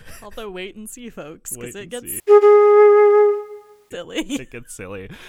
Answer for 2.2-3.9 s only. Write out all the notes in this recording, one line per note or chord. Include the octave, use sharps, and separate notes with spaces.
G#4
G#4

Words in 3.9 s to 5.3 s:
silly. It gets silly.